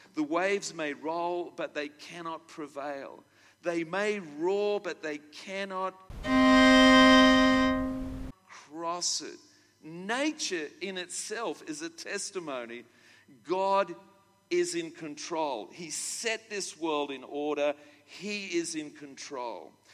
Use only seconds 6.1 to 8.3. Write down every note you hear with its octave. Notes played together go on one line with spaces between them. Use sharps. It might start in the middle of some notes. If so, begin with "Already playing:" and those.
C4 C5 D#5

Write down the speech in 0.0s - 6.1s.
The waves may roll, but they cannot prevail. They may roar, but they cannot